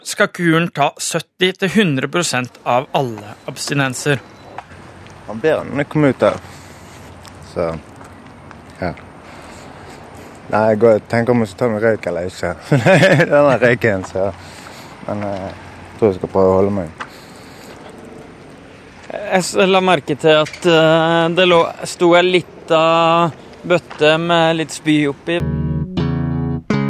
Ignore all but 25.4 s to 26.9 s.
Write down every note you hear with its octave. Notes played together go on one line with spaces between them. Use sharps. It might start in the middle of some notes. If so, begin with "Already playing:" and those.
Already playing: D#2 C#3 F#3
E2 C#3
C#3 G#3